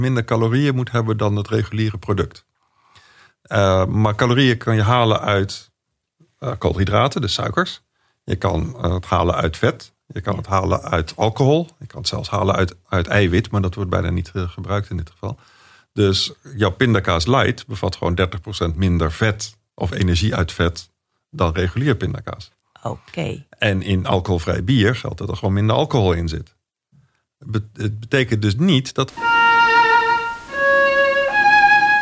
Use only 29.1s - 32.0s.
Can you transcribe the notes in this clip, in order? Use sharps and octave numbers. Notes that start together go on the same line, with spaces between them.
A#4
C#5
G#5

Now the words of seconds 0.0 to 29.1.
minder calorieën moet hebben dan het reguliere product. Eh, maar calorieën kan je halen uit eh, koolhydraten, dus suikers. Je kan eh, het halen uit vet. Je kan het halen uit alcohol. Je kan het zelfs halen uit, uit eiwit, maar dat wordt bijna niet eh, gebruikt in dit geval. Dus jouw pindakaas light bevat gewoon 30% minder vet of energie uit vet dan regulier pindakaas. Oké. En in alcoholvrij bier geldt dat er gewoon minder alcohol in zit. Het betekent dus niet dat